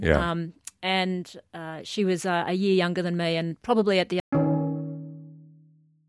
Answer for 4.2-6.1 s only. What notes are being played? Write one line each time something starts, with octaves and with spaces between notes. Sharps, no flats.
D#3 C#4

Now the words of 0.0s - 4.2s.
Yeah. Um, and uh, she was uh, a year younger than me, and probably at the